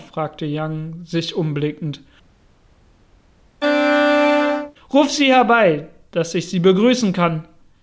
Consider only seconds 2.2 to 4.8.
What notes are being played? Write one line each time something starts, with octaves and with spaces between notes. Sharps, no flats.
C4 D4